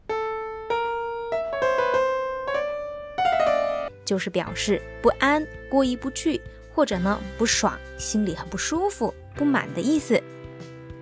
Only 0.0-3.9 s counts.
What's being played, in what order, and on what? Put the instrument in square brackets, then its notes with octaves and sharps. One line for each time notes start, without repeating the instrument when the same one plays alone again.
[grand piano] A4
A#4
E5
C#5
C5
B4
C5
C#5
D5
F#5
F5
E5
D#5
D5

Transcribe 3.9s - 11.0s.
就是表示不安、过意不去，或者呢不爽、心里很不舒服、不满的意思。